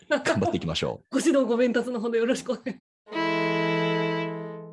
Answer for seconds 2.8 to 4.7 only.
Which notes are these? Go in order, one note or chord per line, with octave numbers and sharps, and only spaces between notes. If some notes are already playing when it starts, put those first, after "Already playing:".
E3 G#3 E4 A4